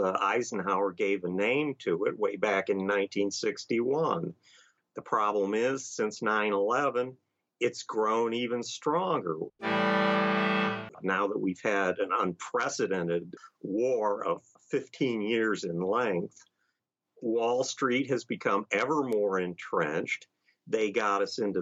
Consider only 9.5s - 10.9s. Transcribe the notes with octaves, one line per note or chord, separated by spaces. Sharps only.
A2 E3 G3 D5
E5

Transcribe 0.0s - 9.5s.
uh, Eisenhower gave a name to it way back in 1961. The problem is, since 9 11, it's grown even stronger